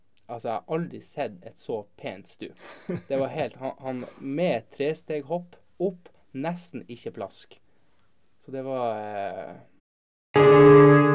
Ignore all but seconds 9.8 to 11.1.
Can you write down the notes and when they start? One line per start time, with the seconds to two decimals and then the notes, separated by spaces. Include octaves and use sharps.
10.36 D3 D4 G#4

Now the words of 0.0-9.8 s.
altså, jeg har aldri sett et så pent stup. Det var helt Han, han med tresteghopp opp, nesten ikke plask. Så det var eh,